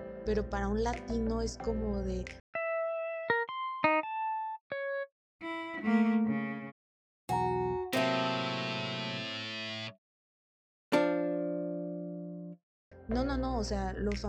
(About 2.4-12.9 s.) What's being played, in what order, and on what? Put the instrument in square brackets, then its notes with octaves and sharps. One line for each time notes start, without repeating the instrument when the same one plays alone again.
[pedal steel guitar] E5
A#4
C6
D#4
A5
C#5
[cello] E4
A3 A#3
C#3
[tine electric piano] B1 E2 [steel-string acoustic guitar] F#4 [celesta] G#5 A#5
[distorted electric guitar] A2 [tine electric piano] C3 F#3 A#3 [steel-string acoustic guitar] C4 A4 [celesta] E5 A#6
[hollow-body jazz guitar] F3 D4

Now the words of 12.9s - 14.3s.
no, no, no, o sea, lo,